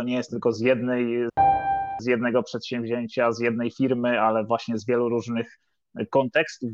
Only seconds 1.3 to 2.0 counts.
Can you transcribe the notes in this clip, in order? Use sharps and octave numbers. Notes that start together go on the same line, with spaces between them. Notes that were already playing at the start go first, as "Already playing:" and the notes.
G5